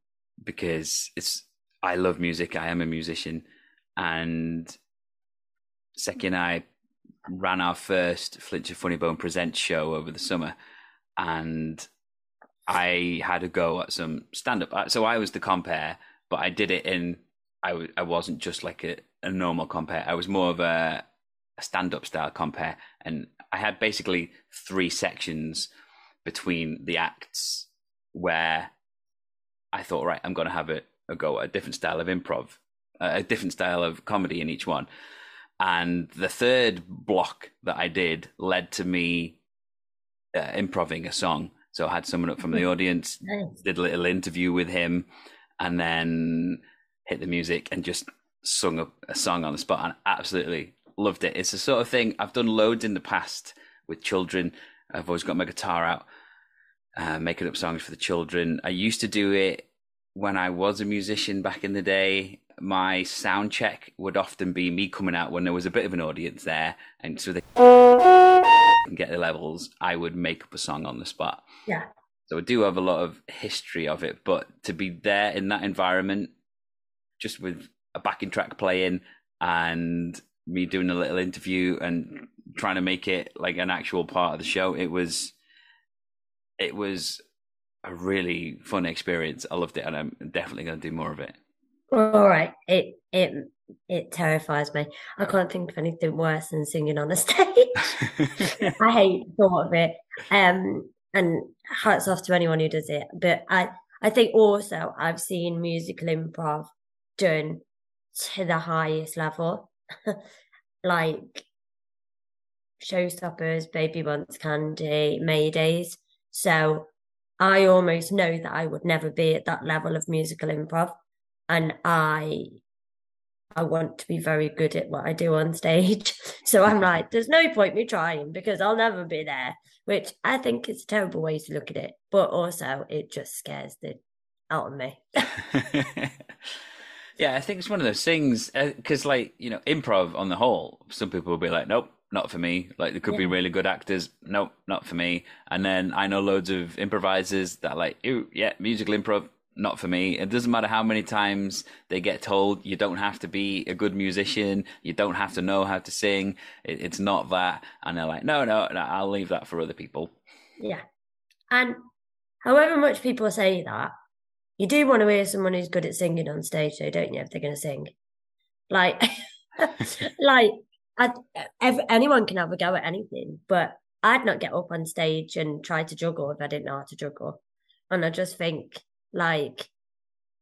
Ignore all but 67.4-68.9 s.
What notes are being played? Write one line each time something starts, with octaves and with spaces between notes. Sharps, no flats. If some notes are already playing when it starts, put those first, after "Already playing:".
B3
F#4
A#5